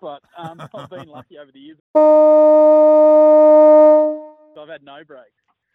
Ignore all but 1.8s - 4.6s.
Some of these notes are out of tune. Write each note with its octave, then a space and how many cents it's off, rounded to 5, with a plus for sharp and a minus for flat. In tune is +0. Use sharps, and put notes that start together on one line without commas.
D#4 -30